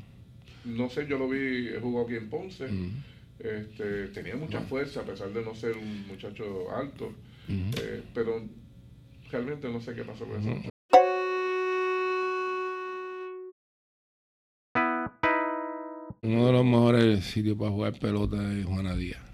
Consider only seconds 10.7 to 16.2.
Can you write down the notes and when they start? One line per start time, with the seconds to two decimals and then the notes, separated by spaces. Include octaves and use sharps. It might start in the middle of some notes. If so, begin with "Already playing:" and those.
10.93 F#4 C5 C#5 F#5
14.75 B3 E4 B4
15.23 D#4 E4 B4